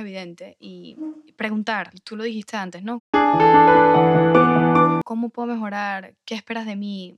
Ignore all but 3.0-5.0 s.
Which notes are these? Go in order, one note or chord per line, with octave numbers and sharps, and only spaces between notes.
D4 G#4
E3
A4
D4
B4
D4
E3 F#5
E3
B3 D6
E3
D4 D6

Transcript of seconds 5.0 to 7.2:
¿Cómo puedo mejorar? ¿Qué esperas de mí?